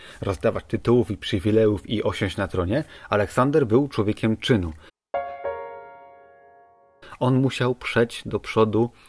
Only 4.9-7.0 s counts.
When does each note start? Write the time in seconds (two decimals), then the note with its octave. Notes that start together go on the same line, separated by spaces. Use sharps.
5.14 C#5 F5
5.44 A#4 C#5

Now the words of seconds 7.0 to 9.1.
On musiał przejść do przodu,